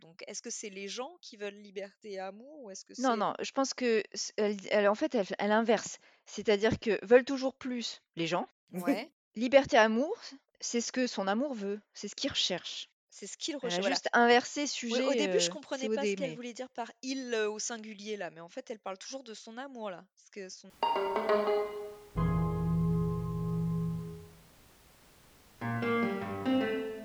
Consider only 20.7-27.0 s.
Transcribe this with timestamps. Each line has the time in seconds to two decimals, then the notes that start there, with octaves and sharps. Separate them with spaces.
20.83 A#5
20.96 G3
21.16 A3
21.29 G#3
21.47 G#4
22.15 G1 F2 A#2 E3 G#4 C6
25.61 A#2
25.82 A#3
26.03 G3
26.21 G2
26.46 C4
26.61 A3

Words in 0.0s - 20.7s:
Donc, est-ce que c'est les gens qui veulent liberté et amour, ou est-ce que Non, non, je pense que elle, en fait, elle, elle inverse. C'est-à-dire que veulent toujours plus les gens. Ouais, Liberté, amour, c'est ce que son amour veut, c'est ce qu'il recherche. C'est ce qu'il Elle a recherche. Voilà. juste inversé Ouais, sujet. au début, je euh, comprenais pas ce qu'elle mais- voulait dire par il euh, au singulier là, mais en fait, elle parle toujours de son amour là, ce que son